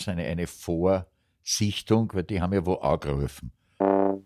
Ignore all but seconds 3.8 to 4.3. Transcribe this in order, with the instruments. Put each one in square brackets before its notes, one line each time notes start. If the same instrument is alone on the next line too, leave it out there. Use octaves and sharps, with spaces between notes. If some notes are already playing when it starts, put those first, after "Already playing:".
Already playing: [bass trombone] G2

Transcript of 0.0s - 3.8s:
es eine, eine Vorsichtung, weil die haben ja wo angerufen.